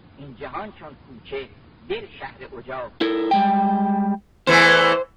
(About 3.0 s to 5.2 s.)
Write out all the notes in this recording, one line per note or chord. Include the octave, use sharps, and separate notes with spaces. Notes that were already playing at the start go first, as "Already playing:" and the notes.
E4 A4 A#4
G3 G#3 G5
E2 E3 A3 C5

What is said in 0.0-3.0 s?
این جهان چون کوچه دل شهر اجاق.